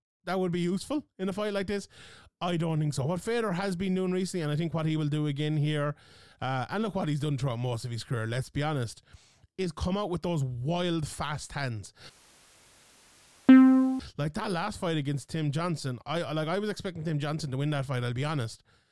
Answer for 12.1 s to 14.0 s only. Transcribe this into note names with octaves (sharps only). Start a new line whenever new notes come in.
C4